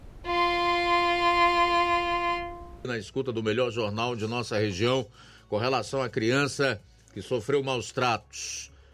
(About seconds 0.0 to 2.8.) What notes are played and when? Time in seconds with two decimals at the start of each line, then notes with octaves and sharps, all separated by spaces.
0.27 F4 C6